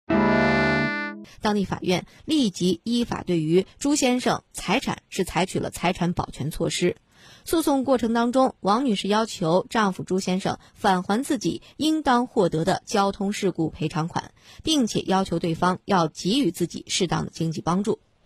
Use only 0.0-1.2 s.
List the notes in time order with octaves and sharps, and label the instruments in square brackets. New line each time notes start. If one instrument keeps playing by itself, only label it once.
[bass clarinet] D#2 [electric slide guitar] D3 A#3 E5 [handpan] G#3 E4 [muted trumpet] D4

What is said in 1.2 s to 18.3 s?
当地法院立即依法对于朱先生财产是采取了财产保全措施。诉讼过程当中，王女士要求丈夫朱先生返还自己应当获得的交通事故赔偿款，并且要求对方要给予自己适当的经济帮助。